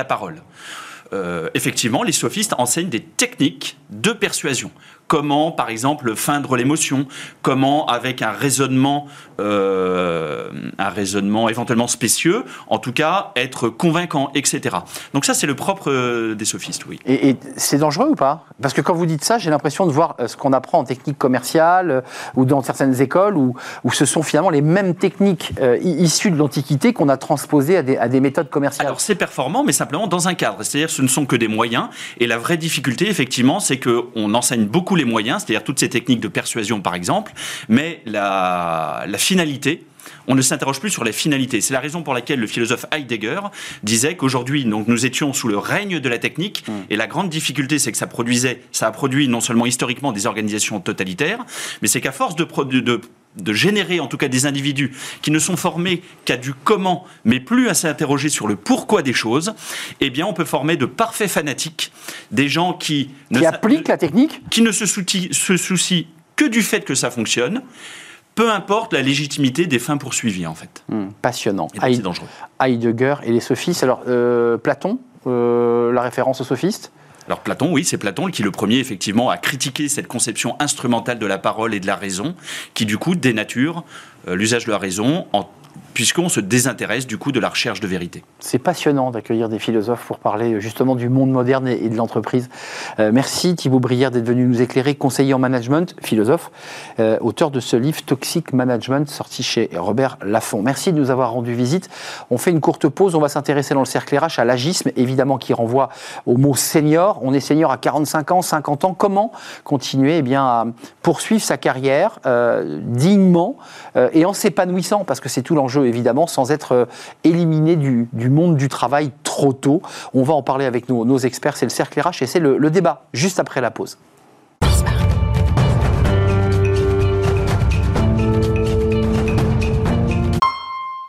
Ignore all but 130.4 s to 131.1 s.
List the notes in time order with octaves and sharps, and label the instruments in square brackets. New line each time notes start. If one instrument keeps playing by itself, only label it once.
[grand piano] C6